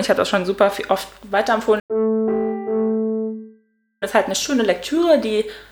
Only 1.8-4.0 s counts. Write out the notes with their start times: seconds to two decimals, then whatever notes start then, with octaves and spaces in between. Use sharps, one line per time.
1.90 A3
2.28 G4
2.67 A3